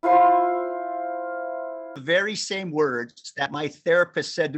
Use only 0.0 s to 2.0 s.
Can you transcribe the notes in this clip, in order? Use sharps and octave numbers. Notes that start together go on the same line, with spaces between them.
E4 F4 C5 C6